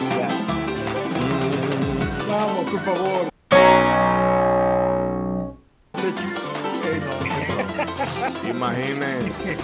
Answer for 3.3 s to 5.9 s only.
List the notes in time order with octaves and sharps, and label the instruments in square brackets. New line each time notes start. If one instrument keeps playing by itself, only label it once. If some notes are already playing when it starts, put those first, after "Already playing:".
[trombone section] B1 [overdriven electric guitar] F#3 A#5 [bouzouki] C#4